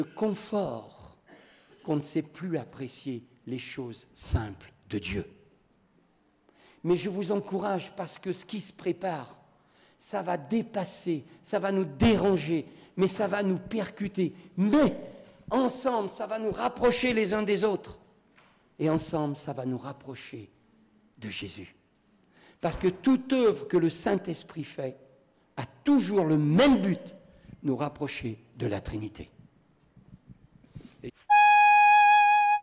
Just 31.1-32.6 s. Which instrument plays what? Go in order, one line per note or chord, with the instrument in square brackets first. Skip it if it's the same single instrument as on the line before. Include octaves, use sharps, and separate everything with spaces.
[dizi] G#5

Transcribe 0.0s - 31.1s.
confort qu'on ne sait plus apprécier les choses simples de Dieu. Mais je vous encourage parce que ce qui se prépare, ça va dépasser, ça va nous déranger, mais ça va nous percuter. Mais ensemble, ça va nous rapprocher les uns des autres. Et ensemble, ça va nous rapprocher de Jésus. Parce que toute œuvre que le Saint-Esprit fait a toujours le même but, nous rapprocher de la Trinité. Et